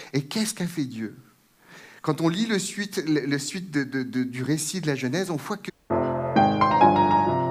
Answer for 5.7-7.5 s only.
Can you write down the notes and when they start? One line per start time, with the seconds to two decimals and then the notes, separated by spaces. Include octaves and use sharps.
5.90 F1 F2 C3
6.35 G#1 G#2 D#3 G#3 G5
6.61 C6
6.71 A#5
6.81 G1 G2 F3 G#5
6.96 A#5
7.11 A#5
7.26 C3 F3